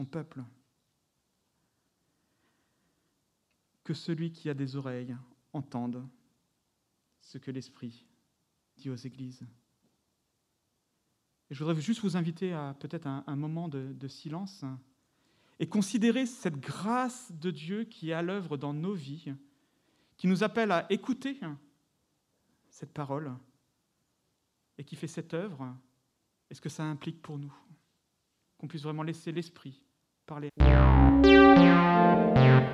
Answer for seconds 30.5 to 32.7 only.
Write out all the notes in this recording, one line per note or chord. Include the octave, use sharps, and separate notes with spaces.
C2 D3
C#4
G4
F3
D#2 A3
C3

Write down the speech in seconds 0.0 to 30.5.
peuple. Que celui qui a des oreilles entende ce que l'Esprit dit aux églises. Et je voudrais juste vous inviter à peut-être un, moment de, de silence et considérer cette grâce de Dieu qui est à l'œuvre dans nos vies, qui nous appelle à écouter cette parole et qui fait cette œuvre, et ce que ça implique pour nous, qu'on puisse vraiment laisser l'Esprit parler